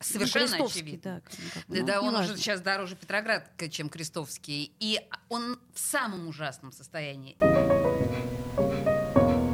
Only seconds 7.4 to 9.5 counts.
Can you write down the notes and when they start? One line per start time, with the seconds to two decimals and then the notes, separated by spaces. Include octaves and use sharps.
7.41 E2 C#3 E3 G3 D#5
7.56 C#5
7.70 C#5
7.85 B4
8.00 B2 A#3
8.58 C#3 G3 A#3 C#5
8.86 D#5
9.16 E2 B2 A#3 C#5